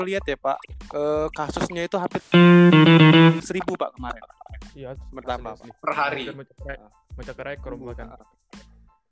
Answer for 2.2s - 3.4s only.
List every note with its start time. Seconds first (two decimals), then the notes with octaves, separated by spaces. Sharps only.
2.34 F3
2.73 D#3
2.86 E3
3.00 D#3
3.13 E3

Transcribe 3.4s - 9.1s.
seribu Pak kemarin. Iya, asli. per hari mencapai mencapai rekor bahkan.